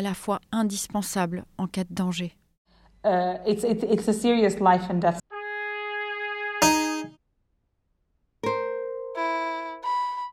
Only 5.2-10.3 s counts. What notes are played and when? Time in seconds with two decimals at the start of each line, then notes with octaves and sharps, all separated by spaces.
5.32 G#4
6.62 D#4
8.43 A#4 C5
9.16 E4
9.83 B5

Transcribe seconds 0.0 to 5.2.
la fois indispensable en cas de danger. Uh, it's, it's it's a serious life and death